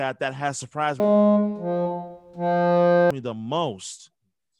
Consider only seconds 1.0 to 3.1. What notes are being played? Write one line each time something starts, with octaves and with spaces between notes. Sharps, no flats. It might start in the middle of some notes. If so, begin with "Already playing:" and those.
Already playing: G#3
F3
F3